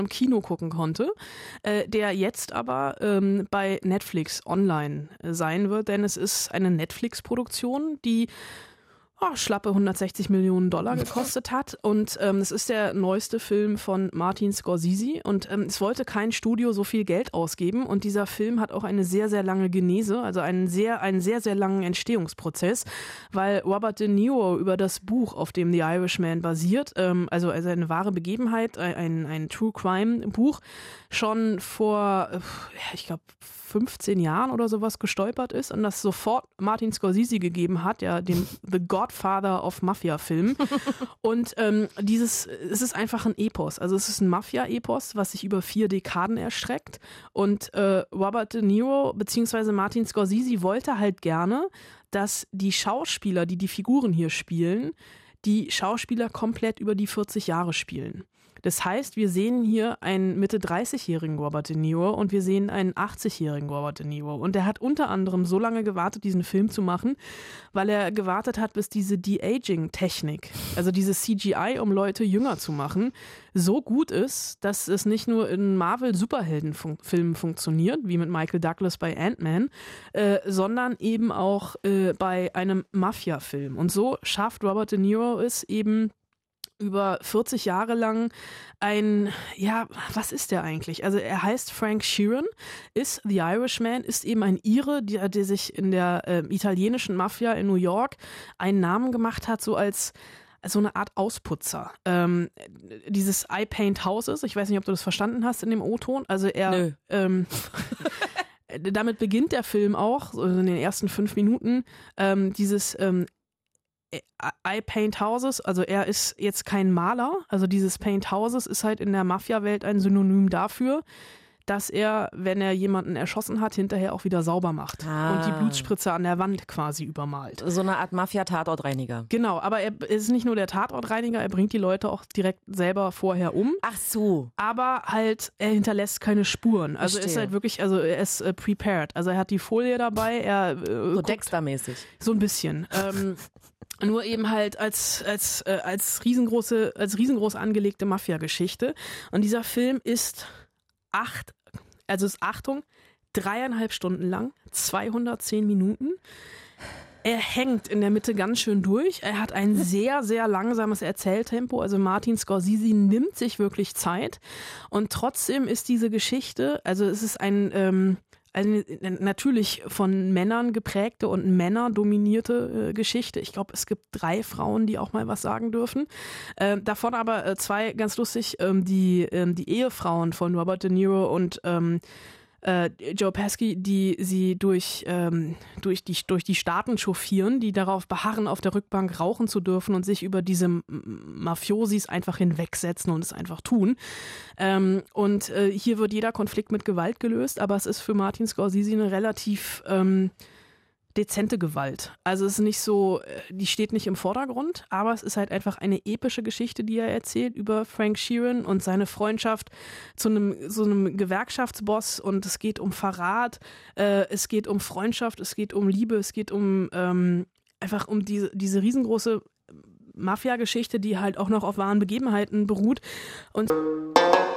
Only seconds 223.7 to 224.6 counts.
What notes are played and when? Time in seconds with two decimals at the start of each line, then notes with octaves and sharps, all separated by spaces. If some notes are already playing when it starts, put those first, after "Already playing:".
Already playing: D#3
224.16 F3
224.33 F#3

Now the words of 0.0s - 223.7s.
im Kino gucken konnte, äh, der jetzt aber ähm, bei Netflix online äh, sein wird, denn es ist eine Netflix-Produktion, die oh, schlappe 160 Millionen Dollar gekostet hat. Und ähm, es ist der neueste Film von Martin Scorsese. Und ähm, es wollte kein Studio so viel Geld ausgeben. Und dieser Film hat auch eine sehr, sehr lange Genese, also einen sehr, einen sehr, sehr langen Entstehungsprozess, weil Robert De Niro über das Buch, auf dem The Irishman basiert, ähm, also, also eine wahre Begebenheit, ein, ein True Crime Buch, schon vor, äh, ich glaube, 15 Jahren oder sowas gestolpert ist und das sofort Martin Scorsese gegeben hat, ja, dem The Godfather of Mafia-Filmen. und ähm, dieses, es ist einfach ein Epos. Also es ist ein Mafia-Epos, was sich über vier Dekaden erstreckt. Und äh, Robert De Niro beziehungsweise Martin Scorsese wollte halt gerne, dass die Schauspieler, die die Figuren hier spielen, die Schauspieler komplett über die 40 Jahre spielen. Das heißt, wir sehen hier einen Mitte 30-jährigen Robert De Niro und wir sehen einen 80-jährigen Robert De Niro. Und er hat unter anderem so lange gewartet, diesen Film zu machen, weil er gewartet hat, bis diese De-Aging-Technik, also dieses CGI, um Leute jünger zu machen, so gut ist, dass es nicht nur in Marvel-Superhelden-Filmen funktioniert, wie mit Michael Douglas bei Ant-Man, äh, sondern eben auch äh, bei einem Mafia-Film. Und so schafft Robert De Niro es eben, über 40 Jahre lang ein, ja, was ist der eigentlich? Also er heißt Frank Sheeran, ist The Irishman, ist eben ein Ire, der, der sich in der äh, italienischen Mafia in New York einen Namen gemacht hat, so als so eine Art Ausputzer. Ähm, dieses I Paint Houses, ich weiß nicht, ob du das verstanden hast in dem O-Ton. Also er Nö. ähm, damit beginnt der Film auch, so in den ersten fünf Minuten, ähm, dieses ähm, I paint houses, also er ist jetzt kein Maler, also dieses paint houses ist halt in der Mafia-Welt ein Synonym dafür, dass er, wenn er jemanden erschossen hat, hinterher auch wieder sauber macht Ah. und die Blutspritze an der Wand quasi übermalt. So eine Art Mafia-Tatortreiniger. Genau, aber er ist nicht nur der Tatortreiniger, er bringt die Leute auch direkt selber vorher um. Ach so. Aber halt, er hinterlässt keine Spuren. Also er ist halt wirklich, also er ist äh, prepared. Also er hat die Folie dabei, er äh, So Dexter-mäßig. so ein bisschen. Ähm, nur eben halt als als äh, als riesengroße als riesengroß angelegte Mafia-Geschichte. Und dieser Film ist acht, also ist Achtung, dreieinhalb Stunden lang, 210 Minuten. Er hängt in der Mitte ganz schön durch. Er hat ein sehr, sehr langsames Erzähltempo. Also Martin Scorsese nimmt sich wirklich Zeit. Und trotzdem ist diese Geschichte, also es ist ein, ähm, eine natürlich von Männern geprägte und männerdominierte äh, Geschichte. Ich glaube, es gibt drei Frauen, die auch mal was sagen dürfen. Ähm, davon aber äh, zwei ganz lustig, ähm, die, ähm, die Ehefrauen von Robert De Niro und ähm, äh, Joe Pesci, die sie durch, ähm, durch, die, durch die Staaten chauffieren, die darauf beharren, auf der Rückbank rauchen zu dürfen und sich über diese Mafiosis einfach hinwegsetzen und es einfach tun. Ähm, und äh, hier wird jeder Konflikt mit Gewalt gelöst, aber es ist für Martin Scorsese eine relativ ähm, dezente Gewalt. Also es ist nicht so, äh, die steht nicht im Vordergrund, aber es ist halt einfach eine epische Geschichte, die er erzählt über Frank Sheeran und seine Freundschaft zu einem so einem Gewerkschaftsboss und es geht um Verrat, äh, es geht um Freundschaft, es geht um Liebe, es geht um ähm, einfach um diese diese riesengroße Mafia-Geschichte, die halt auch noch auf wahren Begebenheiten beruht. Und